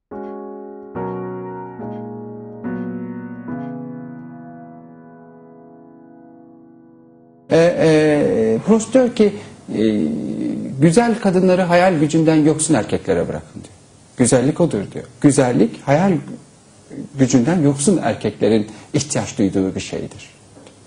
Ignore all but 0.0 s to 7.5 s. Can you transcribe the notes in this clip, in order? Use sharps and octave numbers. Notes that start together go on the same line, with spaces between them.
G#3 C#4 F#4
B2 F#3 C#4 F#4 A#4
A#2 G#3 D#4
A#2 F#3 B3
C#3 E3 B3 E4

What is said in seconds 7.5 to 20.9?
e, e, Prost diyor ki e, güzel kadınları hayal gücünden yoksun erkeklere bırakın diyor. Güzellik odur diyor. Güzellik hayal gücünden yoksun erkeklerin ihtiyaç duyduğu bir şeydir.